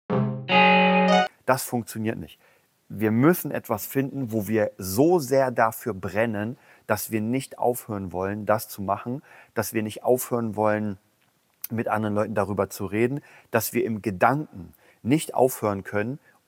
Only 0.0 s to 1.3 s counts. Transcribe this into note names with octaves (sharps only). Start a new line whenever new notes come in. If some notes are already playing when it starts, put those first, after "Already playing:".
G#2 C3
F#3 G#4
D#5 F#5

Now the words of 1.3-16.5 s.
Das funktioniert nicht. Wir müssen etwas finden, wo wir so sehr dafür brennen, dass wir nicht aufhören wollen, das zu machen, dass wir nicht aufhören wollen, mit anderen Leuten darüber zu reden, dass wir im Gedanken nicht aufhören können,